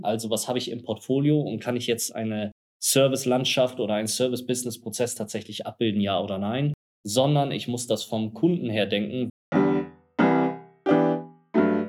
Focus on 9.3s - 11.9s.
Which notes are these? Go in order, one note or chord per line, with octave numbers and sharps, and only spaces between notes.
E2 D3 G3
C2 C3 E3 G3
E3 B3 D4 G4
G2 F#3 A3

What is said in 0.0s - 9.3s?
Also was habe ich im Portfolio und kann ich jetzt eine Service-Landschaft oder einen Service-Business-Prozess tatsächlich abbilden, ja oder nein? Sondern ich muss das vom Kunden her denken.